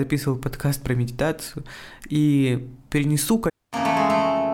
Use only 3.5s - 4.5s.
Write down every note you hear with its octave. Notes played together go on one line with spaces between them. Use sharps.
F2 C#3 E3 A#3
A3
G#3
A3